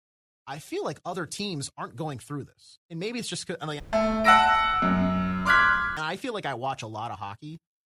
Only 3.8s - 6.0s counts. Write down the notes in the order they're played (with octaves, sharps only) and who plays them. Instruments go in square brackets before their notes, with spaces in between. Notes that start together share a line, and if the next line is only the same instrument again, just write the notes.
[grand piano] A3
F#5 A5 E6 A#6 D7
F#2
C6 D6 F6 F#6 G#6 B6